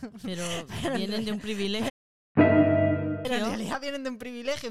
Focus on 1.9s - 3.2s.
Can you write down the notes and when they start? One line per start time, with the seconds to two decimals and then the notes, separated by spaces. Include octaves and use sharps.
2.37 D2 G2 D#4 A#4 E5